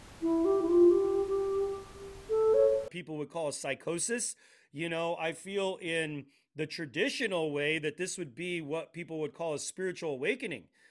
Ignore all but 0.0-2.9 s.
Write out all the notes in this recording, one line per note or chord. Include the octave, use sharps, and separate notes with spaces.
E4
G4
E4
F4
G4
G4
A4
C#5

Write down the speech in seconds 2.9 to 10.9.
people would call a psychosis. You know, I feel in the traditional way that this would be what people would call a spiritual awakening,